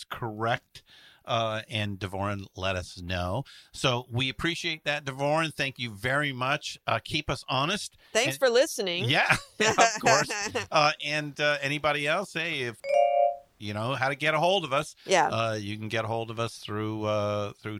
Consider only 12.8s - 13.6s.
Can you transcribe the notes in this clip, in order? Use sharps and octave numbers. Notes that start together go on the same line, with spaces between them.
C#5 D5 F5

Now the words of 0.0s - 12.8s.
correct. Uh, and Devorin let us know. So we appreciate that, Devorin. Thank you very much. Uh, keep us honest. Thanks And- for listening. Yeah, of course. Uh, and uh, anybody else, hey, if